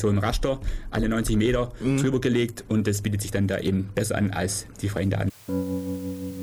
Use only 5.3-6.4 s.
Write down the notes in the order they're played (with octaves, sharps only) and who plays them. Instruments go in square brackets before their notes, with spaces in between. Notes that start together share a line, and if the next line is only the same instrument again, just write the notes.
[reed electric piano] F#2 F#3 C#4 B4